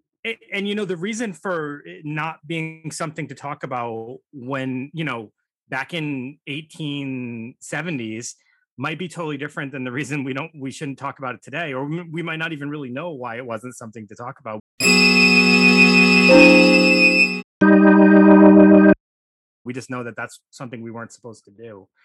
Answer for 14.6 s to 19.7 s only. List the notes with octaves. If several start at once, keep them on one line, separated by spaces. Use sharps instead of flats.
F#3 B3 G#4 D#7 E7
D4 E4 C5
G3 D#4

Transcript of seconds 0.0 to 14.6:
A- and you know the reason for not being something to talk about when you know back in 1870s might be totally different than the reason we don't we shouldn't talk about it today or we might not even really know why it wasn't something to talk about.